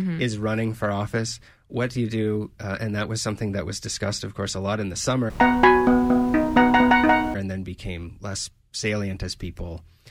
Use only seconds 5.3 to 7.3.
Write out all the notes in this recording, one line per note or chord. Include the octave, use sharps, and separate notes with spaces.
B3 F#5 A#5
F#4 G#5 B5
B3
B3
D#4
B3 F#5 A#5
F#5 A#5
B3
F#5 A#5
D#4
F#5 A#5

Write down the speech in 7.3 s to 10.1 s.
and then became less salient as people